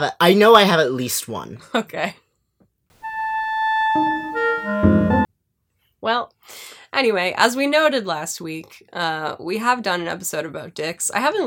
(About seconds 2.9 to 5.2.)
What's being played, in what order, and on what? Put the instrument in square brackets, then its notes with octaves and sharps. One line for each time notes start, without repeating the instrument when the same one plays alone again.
[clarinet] A5
[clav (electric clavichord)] D#4
[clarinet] A#4
G#3
[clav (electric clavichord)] F2 G#2 D4
[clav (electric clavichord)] B3 C4 [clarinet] A5